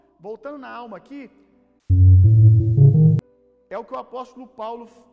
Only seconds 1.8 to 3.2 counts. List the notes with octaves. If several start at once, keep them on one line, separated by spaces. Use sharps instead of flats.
F#2
A2
A2
C#3
D#3